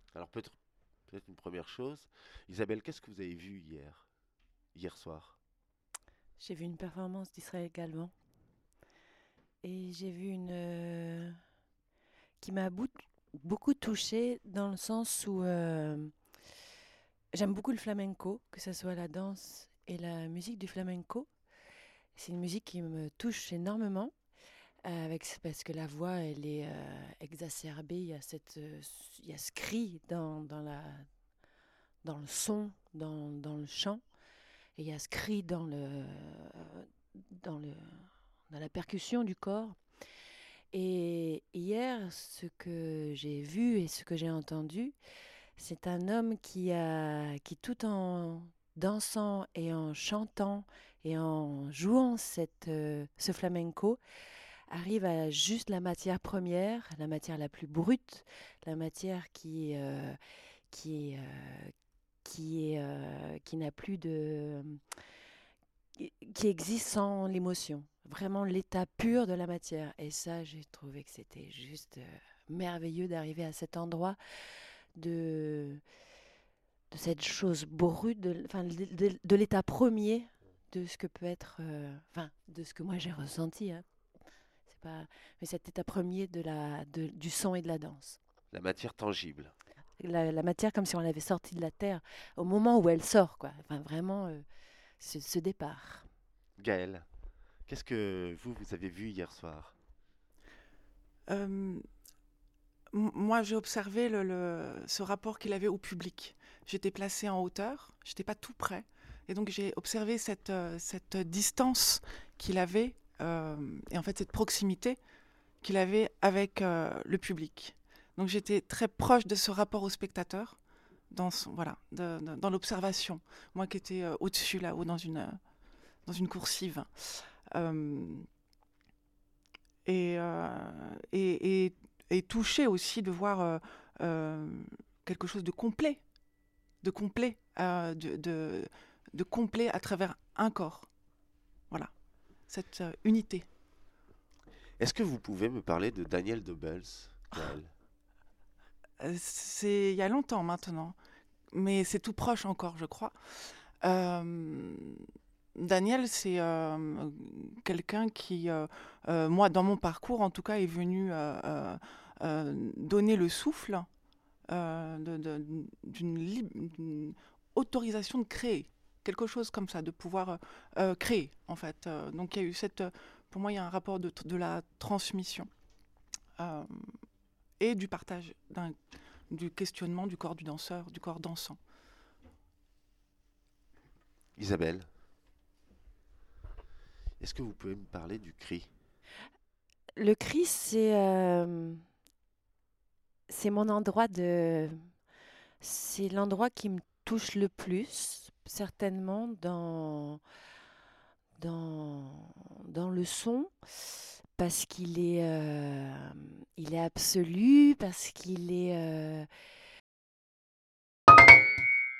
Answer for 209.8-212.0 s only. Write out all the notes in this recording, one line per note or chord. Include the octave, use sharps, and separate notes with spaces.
D#6
C7
C#7